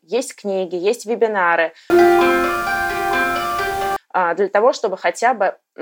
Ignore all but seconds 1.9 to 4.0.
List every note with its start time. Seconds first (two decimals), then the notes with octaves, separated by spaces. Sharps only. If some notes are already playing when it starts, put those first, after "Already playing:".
Already playing: F4
1.99 G4
2.21 C4
2.44 D5
2.66 G5
2.90 G4
3.13 C4
3.35 D5
3.58 G4
3.81 D5